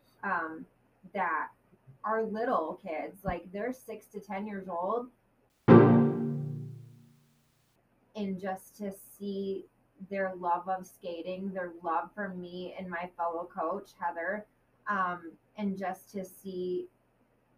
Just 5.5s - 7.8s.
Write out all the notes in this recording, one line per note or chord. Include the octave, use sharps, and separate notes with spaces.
A#2 D3 F3 A#3 G4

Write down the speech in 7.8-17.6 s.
and just to see their love of skating, their love for me and my fellow coach, Heather, um, and just to see